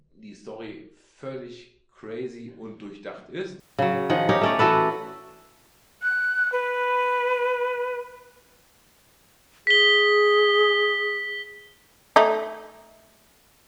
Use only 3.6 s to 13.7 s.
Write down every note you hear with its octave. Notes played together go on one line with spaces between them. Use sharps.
C#3 F#3
D#3 F3 G#4 F#5
C#4 D#4 G4 C#5
A3 C#4 D5
E3 F#4 A4 B4
F#6
B4
G#4 B6 G7
A3 D#4